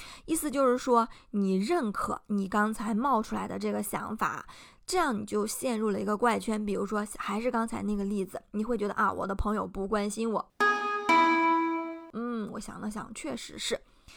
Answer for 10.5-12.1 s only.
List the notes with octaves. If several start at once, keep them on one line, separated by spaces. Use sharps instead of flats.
G#4
E4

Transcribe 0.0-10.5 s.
意思就是说你认可你刚才冒出来的这个想法，这样你就陷入了一个怪圈。比如说，还是刚才那个例子，你会觉得啊，我的朋友不关心我。